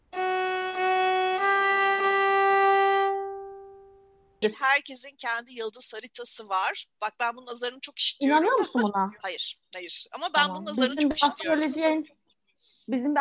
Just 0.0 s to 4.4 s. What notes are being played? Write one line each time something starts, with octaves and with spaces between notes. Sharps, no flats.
F#4
F#4
G4
G4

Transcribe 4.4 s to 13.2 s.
değil. Herkesin kendi yıldız haritası var. Bak ben bunun nazarını çok istiyorum. İnanıyor musun buna? hayır, hayır. Ama ben tamam. bunun nazarını bizim çok istiyorum. Yayın, bizim de